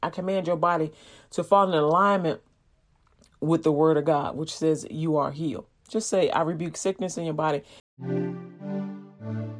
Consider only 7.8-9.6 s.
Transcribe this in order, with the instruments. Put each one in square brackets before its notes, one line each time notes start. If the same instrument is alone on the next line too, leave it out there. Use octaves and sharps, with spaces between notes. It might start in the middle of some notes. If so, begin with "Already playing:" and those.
[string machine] C3 F3 D4 G4
D3 G3 D4
A2 A3 D4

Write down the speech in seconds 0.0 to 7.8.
I command your body to fall in alignment with the word of God, which says you are healed. Just say, I rebuke sickness in your body.